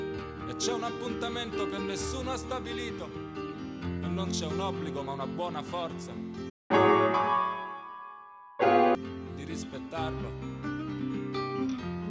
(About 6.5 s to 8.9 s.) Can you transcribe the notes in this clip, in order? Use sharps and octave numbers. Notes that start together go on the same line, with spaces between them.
A2 F#3 F#4 G#4 C#5 D6
G#5 B5 C#6 D6
B3 F4 G4 G#4 B4 C#5